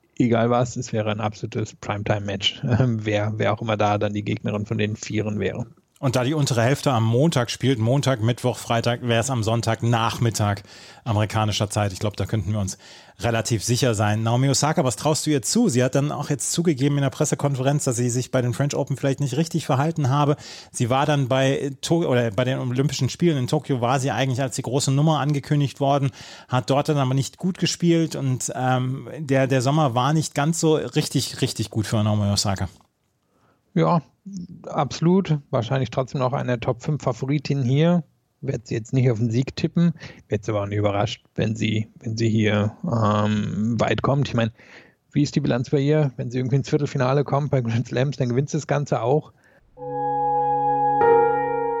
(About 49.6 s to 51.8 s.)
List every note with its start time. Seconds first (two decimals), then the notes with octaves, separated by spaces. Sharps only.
49.78 C#3 B4 G#5
51.01 A#4